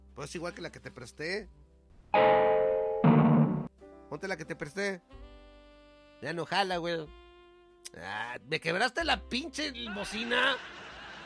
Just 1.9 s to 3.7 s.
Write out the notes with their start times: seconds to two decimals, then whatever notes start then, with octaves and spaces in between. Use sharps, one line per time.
2.14 A4 C5 D#5 G#5
3.04 D3 D#3 F#3 A3 A#3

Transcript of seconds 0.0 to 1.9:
Pues es igual que la que te presté.